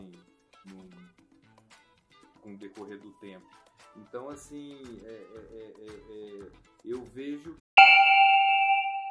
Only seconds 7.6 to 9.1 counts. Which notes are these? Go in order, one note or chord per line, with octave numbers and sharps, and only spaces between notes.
G5 D7 E7 F7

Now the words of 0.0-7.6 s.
Assim, no- com o decorrer do tempo. Então, assim, é- é- é- é- é, eu vejo